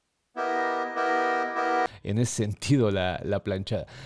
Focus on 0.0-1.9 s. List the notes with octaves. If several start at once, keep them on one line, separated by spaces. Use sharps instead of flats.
B3 E4 G4 A#4 D#5
B3 E4 G4 A#4 D#5
B3 E4 G4 A#4 D#5